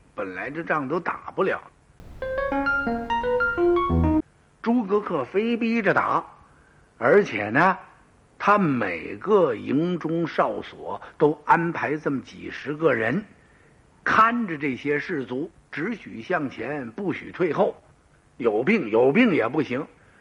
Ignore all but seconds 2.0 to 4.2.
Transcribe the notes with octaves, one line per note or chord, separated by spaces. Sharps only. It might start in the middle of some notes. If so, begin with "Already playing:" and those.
C5
C#5
C#4
F6
A#3
A#5
B4
F6
F4
C#6
E2
D#4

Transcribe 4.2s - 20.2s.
诸葛恪非逼着打，而且呢，他每个营中哨所都安排这么几十个人，看着这些士卒。只许向前，不许退后。有病有病也不行，